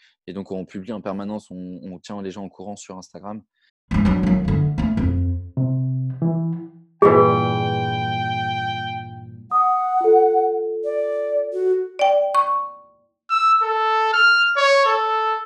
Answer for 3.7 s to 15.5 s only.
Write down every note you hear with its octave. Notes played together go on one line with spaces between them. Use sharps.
E3 G#3
F#3 D4
D#3 F#3
D3 A3
A3 C#4
F2
C3
E3
G2 A#2 E3 G#4 B4 G5
F#5 D#6
F4 A4
D5
F#4
D5 G5
C#6
E6
A4
F6
C#5
A4